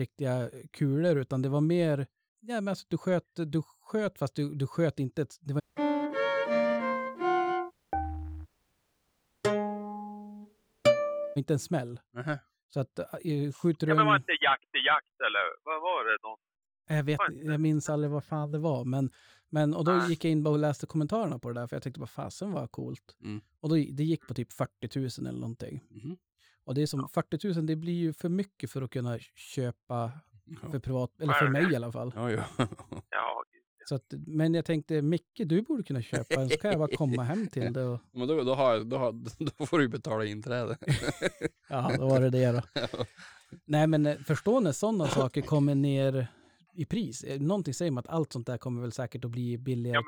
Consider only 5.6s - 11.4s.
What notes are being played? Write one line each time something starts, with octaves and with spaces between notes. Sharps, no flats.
C#4 D4
A#4 C#5
A#3 D5
C5
F4 F#5
D#2
G#3
D5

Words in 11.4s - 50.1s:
inte en smäll. Jaha. Så att äh, skjuter du Ja, men var en... inte jakt i jakt eller vad var det? Någon? Jag, vet, jag minns aldrig vad fan det var, men, men och då Nej. gick jag in och läste kommentarerna på det där, för jag tyckte bara fasen var coolt. Mm. Och då, det gick på typ 40 000 eller någonting. Mhm. Och det är som 40 000, det blir ju för mycket för att kunna köpa Ja. för privat, eller för mig i alla fall. Ja, ja. Så att, men jag tänkte, Micke, du borde kunna köpa en, så kan jag bara komma hem till det. Och, Men då, då, har, då, har, då får du ju betala inträde. ja, då var det det då. Nej, men eh, förstå när sådana saker kommer ner i pris. Eh, Någonting säger mig att allt sånt där kommer väl säkert att bli billigare ja